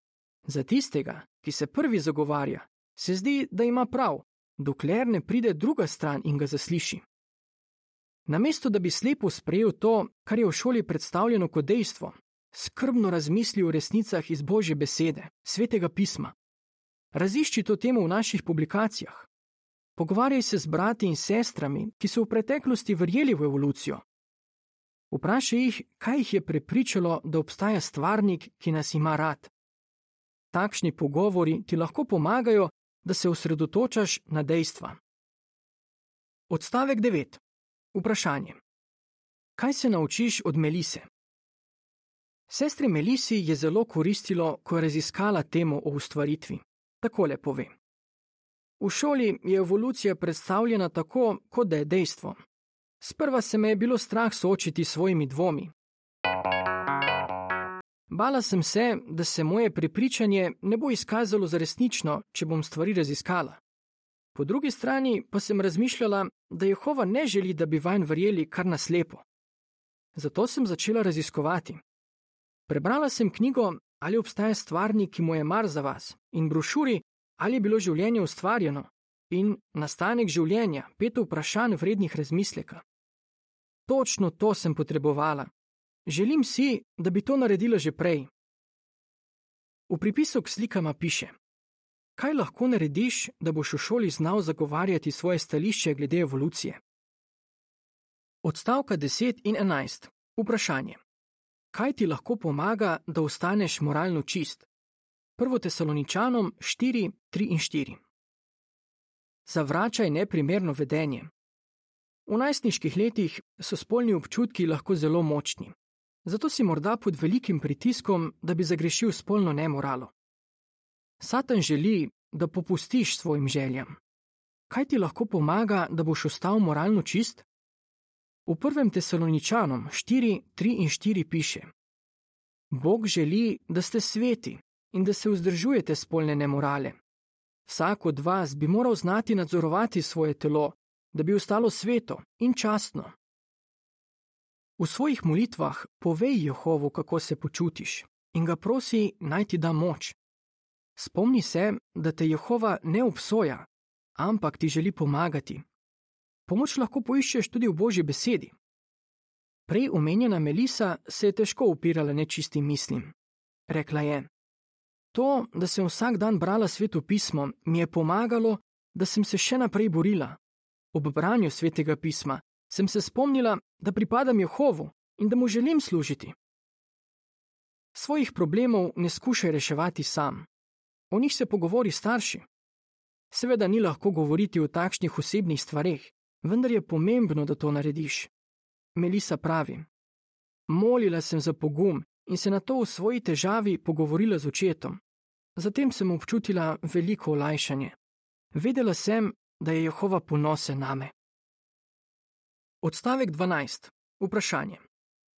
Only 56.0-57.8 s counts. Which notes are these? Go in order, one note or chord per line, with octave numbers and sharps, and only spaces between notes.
F#2 B4
F#2
C#5
F#3
C#3
C#5
F#2 B4
F#2
F#3 C#4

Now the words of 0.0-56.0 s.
Za tistega, ki se prvi zagovarja, se zdi, da ima prav, dokler ne pride druga stran in ga zasliši. Namesto da bi slepo sprejel to, kar je v šoli predstavljeno kot dejstvo, skrbno razmisli o resnicah iz Božje besede, svetega pisma. Razišči to temo v naših publikacijah. Pogovarjaj se z brati in sestrami, ki so v preteklosti verjeli v evolucijo. Vprašaj jih, kaj jih je prepričalo, da obstaja stvarnik, ki nas ima rad. Takšni pogovori ti lahko pomagajo, da se osredotočaš na dejstva. Odstavek 9. Vprašanje. Kaj se naučiš od Melise? Sestri Melisi je zelo koristilo, ko je raziskala temo o ustvaritvi. Takole pove. V šoli je evolucija predstavljena tako, kot da je dejstvo. Sprva se me je bilo strah soočiti s svojimi dvomi.